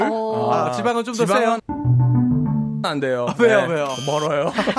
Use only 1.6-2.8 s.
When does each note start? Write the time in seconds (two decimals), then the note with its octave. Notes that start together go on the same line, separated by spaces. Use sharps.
1.69 D4
1.85 B2
1.99 D4
2.15 B3
2.31 D3
2.46 A3